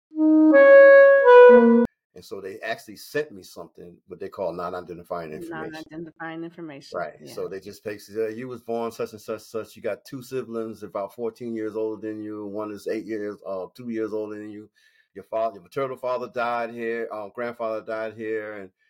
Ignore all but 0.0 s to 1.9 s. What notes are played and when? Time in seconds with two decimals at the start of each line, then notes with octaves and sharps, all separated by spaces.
0.14 D#4
0.53 C#5
1.22 B4
1.52 A#3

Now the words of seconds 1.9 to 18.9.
And so they actually sent me something, what they call non-identifying information. Non-identifying information. Right. Yeah. So they just basically, uh, you was born such and such, such. You got two siblings, about 14 years older than you. One is eight years, uh, two years older than you. Your father, your maternal father died here. Um, grandfather died here, and